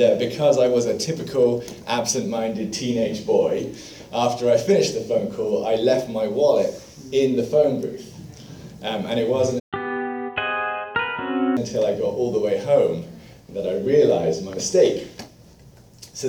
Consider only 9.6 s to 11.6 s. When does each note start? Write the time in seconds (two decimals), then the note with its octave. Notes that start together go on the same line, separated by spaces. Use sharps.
9.74 B3 G4
10.37 G#4 C5 D#5 F#5 G#5
10.96 A#4 B4
11.19 C4 C#4 F#4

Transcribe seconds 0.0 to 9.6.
uh, because I was a typical absent minded teenage boy, after I finished the phone call, I left my wallet in the phone booth. Um, and it wasn't